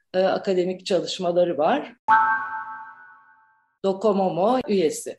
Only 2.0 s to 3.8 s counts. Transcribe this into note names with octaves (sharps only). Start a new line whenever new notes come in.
A5 A#5 C#6 E6 F#6 G6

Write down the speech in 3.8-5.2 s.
Dokomomo üyesi.